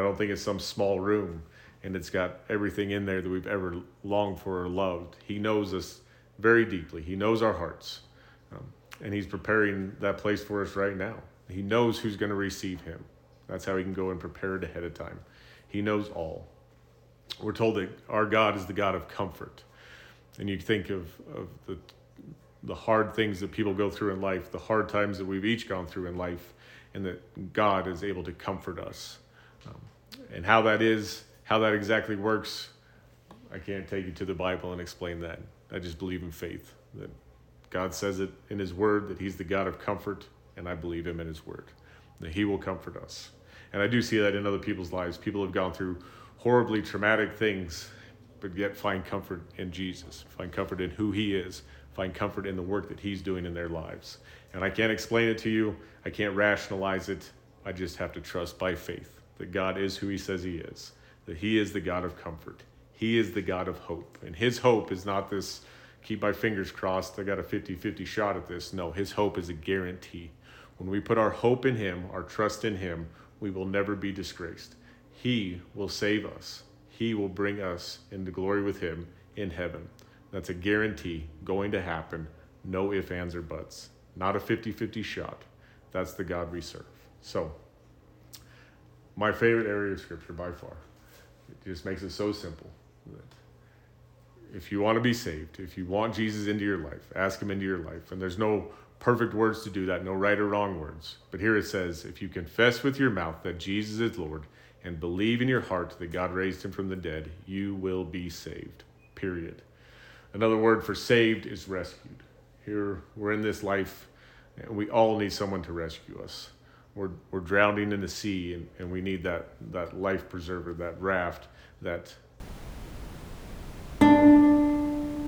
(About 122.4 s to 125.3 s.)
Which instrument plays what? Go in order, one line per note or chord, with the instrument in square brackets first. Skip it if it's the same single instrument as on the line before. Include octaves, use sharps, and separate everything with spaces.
[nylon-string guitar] D4